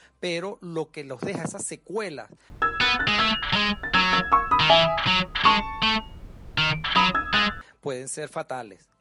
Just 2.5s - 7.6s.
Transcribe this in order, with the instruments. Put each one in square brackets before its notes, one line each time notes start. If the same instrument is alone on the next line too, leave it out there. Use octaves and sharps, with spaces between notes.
[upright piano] E6 G#6
[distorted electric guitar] B3 [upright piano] F#6 A6
[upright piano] F#6 A6
[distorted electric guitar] G#3
[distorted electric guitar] A3 [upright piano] E6 G#6
[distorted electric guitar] F#3
G#3
[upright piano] A6
[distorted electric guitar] F#3 [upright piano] E6 G#6
[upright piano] E6 G#6
C#6 E6
B5 D#6
[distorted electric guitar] D#3
[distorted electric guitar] E3 [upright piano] E5 G#5
[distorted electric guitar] F#3
[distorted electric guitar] G#3 [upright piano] A5 C#6
[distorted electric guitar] A3
D#3
[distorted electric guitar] F#3 [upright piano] B5 D#6
[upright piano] E6 G#6
[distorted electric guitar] G#3 [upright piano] F#6 A6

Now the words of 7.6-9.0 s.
pueden ser fatales.